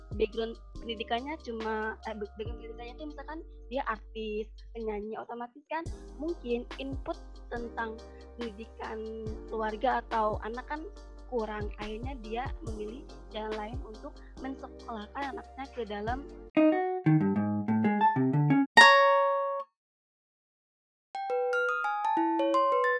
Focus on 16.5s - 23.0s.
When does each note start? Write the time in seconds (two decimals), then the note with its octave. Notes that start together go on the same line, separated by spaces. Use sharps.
16.57 D#4
16.72 F#4
17.06 D#3
17.21 G2
17.36 G#2
17.68 A2
17.84 G#3
18.01 A5
18.16 C3
18.33 D3
18.50 C#4
18.77 C#5 A#5
21.15 G5
21.30 B4
21.53 F6
21.69 D#6
21.84 G#5
22.05 A5
22.17 E4
22.39 C#5
22.54 C6
22.72 B4
22.84 A6